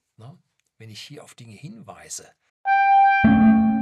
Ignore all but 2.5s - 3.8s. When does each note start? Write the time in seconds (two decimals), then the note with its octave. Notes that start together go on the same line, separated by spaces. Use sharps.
2.67 G5
3.24 A3 C#4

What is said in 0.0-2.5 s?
Ne? Wenn ich hier auf Dinge hinweise,